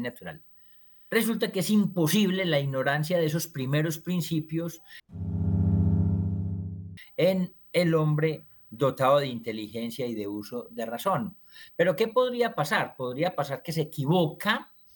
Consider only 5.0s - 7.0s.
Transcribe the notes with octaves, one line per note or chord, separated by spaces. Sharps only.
E2 G2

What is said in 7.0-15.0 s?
en el hombre dotado de inteligencia y de uso de razón. Pero ¿qué podría pasar? Podría pasar que se equivoca